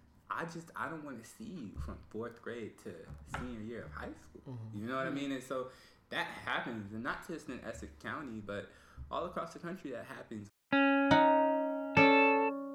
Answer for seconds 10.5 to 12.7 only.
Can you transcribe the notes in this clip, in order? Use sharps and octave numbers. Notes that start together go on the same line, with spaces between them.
C#4
D#4 F#5
C#4 A4 C#5 D5